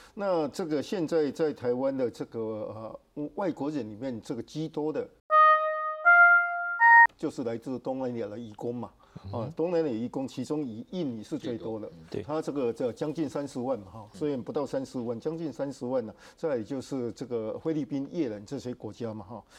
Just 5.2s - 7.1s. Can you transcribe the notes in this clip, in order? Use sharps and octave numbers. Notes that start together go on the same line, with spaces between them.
D#5
F5
A#5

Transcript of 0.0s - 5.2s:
那这个现在在台湾的这个呃外国人里面，这个居多的。